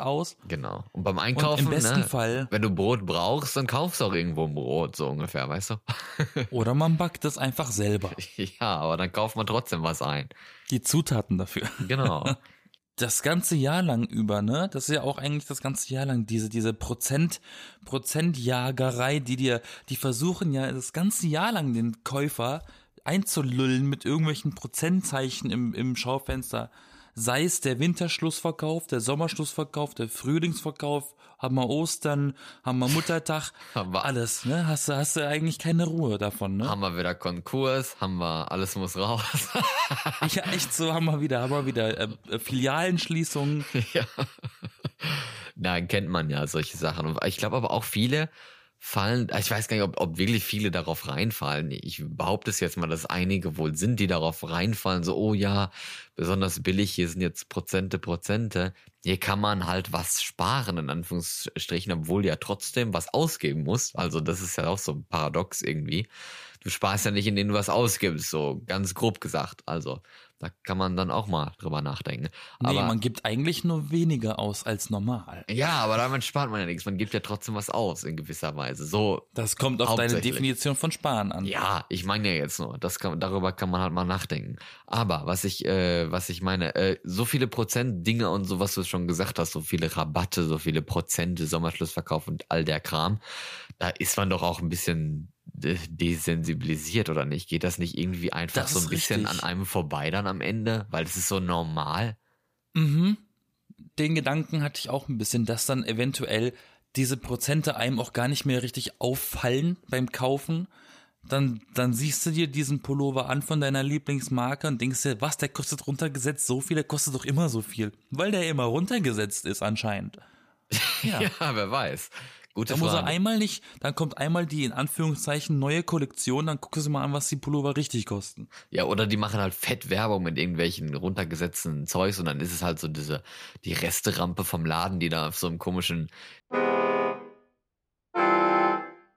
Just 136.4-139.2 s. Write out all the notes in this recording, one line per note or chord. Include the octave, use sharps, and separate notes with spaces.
C3 E3 G#3 B3
E3 G3 C4 F4 A4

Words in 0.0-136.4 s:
aus. Genau. Und beim Einkaufen, Und im besten ne, Fall- wenn du Brot brauchst, dann kaufst du auch irgendwo ein Brot, so ungefähr, weißt du? Oder man backt es einfach selber. ja, aber dann kauft man trotzdem was ein. Die Zutaten dafür. Genau. Das ganze Jahr lang über, ne? Das ist ja auch eigentlich das ganze Jahr lang diese, diese Prozent, Prozentjagerei, die dir, die versuchen ja das ganze Jahr lang den Käufer einzulullen mit irgendwelchen Prozentzeichen im, im Schaufenster. Sei es der Winterschlussverkauf, der Sommerschlussverkauf, der Frühlingsverkauf, haben wir Ostern, haben wir Muttertag, Haben wir- alles, ne? Hast du, hast du eigentlich keine Ruhe davon, ne? haben wir wieder Konkurs, haben wir, alles muss raus. Ja, echt so, haben wir wieder, haben wir wieder äh, äh, Filialenschließungen. ja. Nein, kennt man ja solche Sachen. Ich glaube aber auch viele fallen, ich weiß gar nicht, ob, ob wirklich viele darauf reinfallen. Ich behaupte es jetzt mal, dass einige wohl sind, die darauf reinfallen, so, oh ja, besonders billig, hier sind jetzt Prozente, Prozente. Hier kann man halt was sparen, in Anführungsstrichen, obwohl ja trotzdem was ausgeben musst. Also das ist ja auch so ein Paradox irgendwie. Du sparst ja nicht, indem du was ausgibst, so ganz grob gesagt. Also da kann man dann auch mal drüber nachdenken. Nee, Aber man gibt eigentlich nur weniger aus als normal. ja, aber damit spart man ja nichts. Man gibt ja trotzdem was aus in gewisser Weise. So, Das kommt auf deine. Definition von Sparen an. ja, ich meine ja jetzt nur. Das kann, darüber kann man halt mal nachdenken. Aber was ich, äh, was ich meine, äh, so viele Prozent Dinge und so, was du schon gesagt hast, so viele Rabatte, so viele Prozente, Sommerschlussverkauf und all der Kram, da ist man doch auch ein bisschen desensibilisiert oder nicht? Geht das nicht irgendwie einfach Das so ein bisschen richtig. an einem vorbei dann am Ende? Weil es ist so normal. Den Gedanken hatte ich auch ein bisschen, dass dann eventuell diese Prozente einem auch gar nicht mehr richtig auffallen beim Kaufen. Dann, dann siehst du dir diesen Pullover an von deiner Lieblingsmarke und denkst dir, was, der kostet runtergesetzt so viel, der kostet doch immer so viel. Weil der immer runtergesetzt ist anscheinend. Ja. Ja, wer weiß. Gute Da muss er Frage. einmal nicht, dann kommt einmal die in Anführungszeichen neue Kollektion, dann gucken sie mal an, was die Pullover richtig kosten. Ja, oder die machen halt fett Werbung mit irgendwelchen runtergesetzten Zeugs und dann ist es halt so diese, die Resterampe vom Laden, die da auf so einem komischen